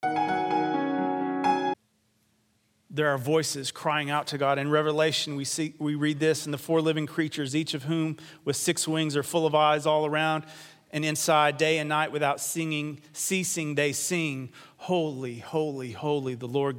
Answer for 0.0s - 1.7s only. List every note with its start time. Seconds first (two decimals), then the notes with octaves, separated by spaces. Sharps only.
0.03 D#3 F#5
0.16 G#5
0.27 F#3 F#5
0.50 D#3 G#5
0.74 C#4
0.98 F#3
1.21 C#4
1.44 F#3 G#5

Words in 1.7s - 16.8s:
there are voices crying out to God. In Revelation, we, see, we read this and the four living creatures, each of whom with six wings are full of eyes all around and inside, day and night, without singing, ceasing, they sing, Holy, holy, holy, the Lord